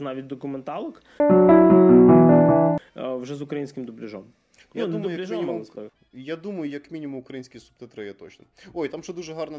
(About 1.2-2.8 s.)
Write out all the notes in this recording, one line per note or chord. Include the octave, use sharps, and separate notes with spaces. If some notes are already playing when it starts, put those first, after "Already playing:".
Already playing: D4
F#3
E4
F#3
B2
E3
D4
E3